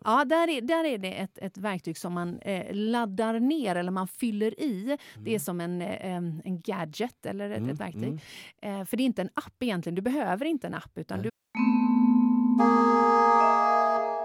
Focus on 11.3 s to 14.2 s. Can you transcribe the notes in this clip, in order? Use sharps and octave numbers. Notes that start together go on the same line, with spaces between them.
A3 B3 C4
A#3 G#4
D#5 E5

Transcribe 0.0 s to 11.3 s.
Ja, där är, där är det ett, ett verktyg som man eh, laddar ner eller man fyller i. Mm. Det är som en, eh, en gadget eller ett, mm, ett verktyg. Mm. Eh, för det är inte en app egentligen, du behöver inte en app utan du